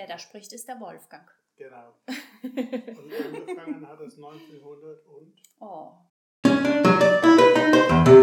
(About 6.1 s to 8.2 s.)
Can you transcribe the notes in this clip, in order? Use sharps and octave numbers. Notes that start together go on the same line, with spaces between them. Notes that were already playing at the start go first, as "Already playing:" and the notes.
C#4
D4
F#3
D5
E4
B4
D#4
C5
E2
C3